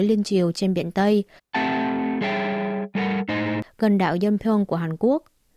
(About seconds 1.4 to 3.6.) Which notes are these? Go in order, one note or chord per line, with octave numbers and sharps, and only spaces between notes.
A3 C4 G4 E5 F#5 A5
G3 G#4 C#5 E5 G5
G3 A4 A#4 F#5
A2 D#4 C5 D#5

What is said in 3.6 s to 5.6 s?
gần đảo Yeonpyeong của Hàn Quốc.